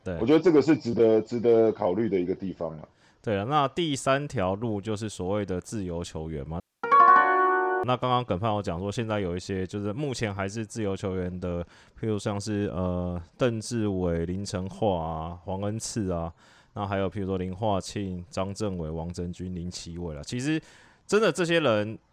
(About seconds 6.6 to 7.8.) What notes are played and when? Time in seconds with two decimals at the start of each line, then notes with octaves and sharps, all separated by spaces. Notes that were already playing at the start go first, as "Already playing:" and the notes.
6.83 A#4
6.91 C#5
7.00 F4
7.08 F#4
7.16 D4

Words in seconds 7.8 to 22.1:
那刚刚耿胖有讲说，现在有一些就是目前还是自由球员的，譬如像是呃邓志伟、林成化啊、黄恩赐啊，那还有譬如说林化庆、张政伟、王真军、林奇伟了。其实真的这些人。